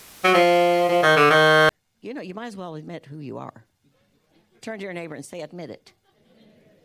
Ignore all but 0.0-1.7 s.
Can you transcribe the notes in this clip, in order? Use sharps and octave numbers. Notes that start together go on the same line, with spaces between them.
F#3
F3
F3
D#3
D3
D#3